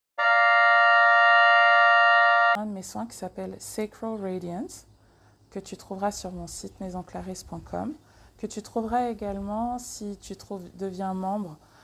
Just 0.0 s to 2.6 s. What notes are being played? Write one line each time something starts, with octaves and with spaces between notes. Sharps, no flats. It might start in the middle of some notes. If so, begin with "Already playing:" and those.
D5 F5 A#5